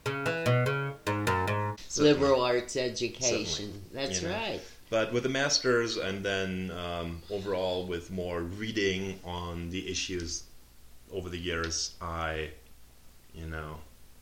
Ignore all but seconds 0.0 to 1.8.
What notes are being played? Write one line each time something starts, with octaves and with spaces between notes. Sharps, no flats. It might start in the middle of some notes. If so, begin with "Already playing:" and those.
C#3
E3
B2
C#3
G#2
F#2
G#2